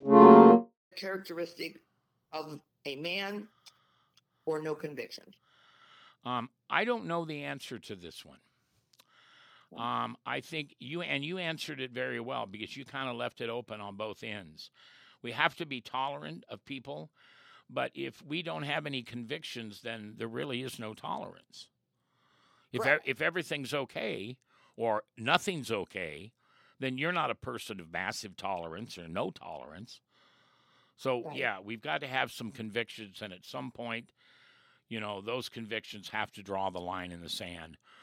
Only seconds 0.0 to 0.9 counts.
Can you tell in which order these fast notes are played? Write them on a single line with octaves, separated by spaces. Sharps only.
C#3 A3 F4 F#3 A#3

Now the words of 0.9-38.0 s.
characteristic of a man or no conviction? Um, I don't know the answer to this one. Um, I think you and you answered it very well because you kind of left it open on both ends. We have to be tolerant of people, but if we don't have any convictions, then there really is no tolerance. If Right. if everything's okay or nothing's okay, then you're not a person of massive tolerance or no tolerance. So Right. yeah, we've got to have some convictions, and at some point, you know, those convictions have to draw the line in the sand.